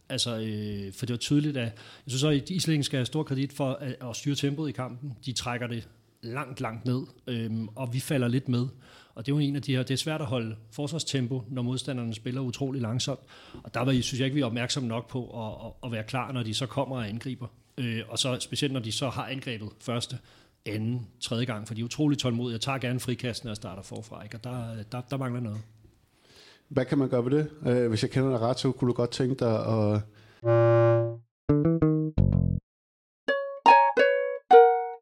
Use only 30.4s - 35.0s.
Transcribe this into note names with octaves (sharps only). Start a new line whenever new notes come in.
A#2
D3
E3
D#3
F#1
F1
C#5
C#5 G#5 A#5
B4 C#5
A#4 F#5